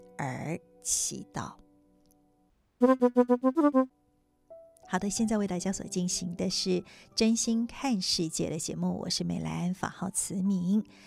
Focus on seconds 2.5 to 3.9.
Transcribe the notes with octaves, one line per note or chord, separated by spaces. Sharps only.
B3
C4
B3
B3
B3
C4
E4
D4
C4